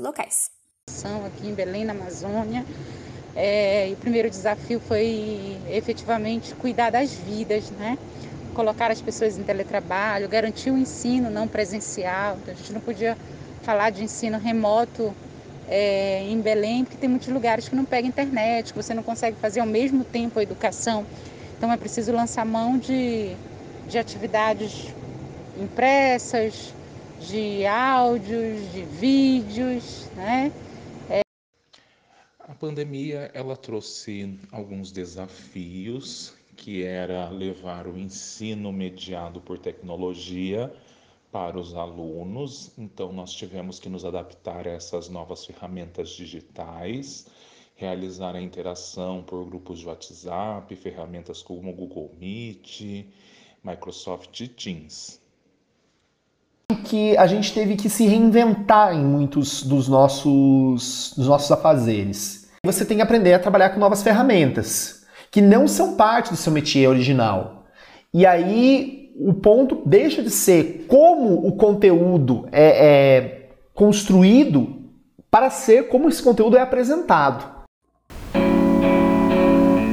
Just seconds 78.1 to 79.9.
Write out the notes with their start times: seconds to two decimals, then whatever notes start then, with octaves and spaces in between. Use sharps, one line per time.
78.35 A2 F#3 C#4 E4
78.82 A2 F#3 C#4 E4
79.30 A2 F#3 C#4 E4
79.77 A2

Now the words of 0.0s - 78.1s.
locais. Aqui em Belém, na Amazônia, é, o primeiro desafio foi efetivamente cuidar das vidas, né? Colocar as pessoas em teletrabalho, garantir o ensino não presencial. Então, a gente não podia falar de ensino remoto é, em Belém, porque tem muitos lugares que não pega internet, que você não consegue fazer ao mesmo tempo a educação. Então é preciso lançar mão de, de atividades impressas, de áudios, de vídeos, né? É... A pandemia ela trouxe alguns desafios que era levar o ensino mediado por tecnologia para os alunos. Então, nós tivemos que nos adaptar a essas novas ferramentas digitais, realizar a interação por grupos de WhatsApp, ferramentas como Google Meet, Microsoft Teams. Que a gente teve que se reinventar em muitos dos nossos, dos nossos afazeres. Você tem que aprender a trabalhar com novas ferramentas que não são parte do seu métier original. E aí o ponto deixa de ser como o conteúdo é, é construído para ser como esse conteúdo é apresentado.